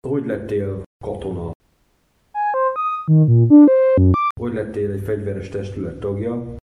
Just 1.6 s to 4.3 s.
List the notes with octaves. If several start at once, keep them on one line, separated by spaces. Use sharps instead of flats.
G#5
C5
D#6
D#3
A#2
D4
C5
F#2
D6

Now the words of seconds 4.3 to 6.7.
Hogy lettél egy fegyveres testület tagja?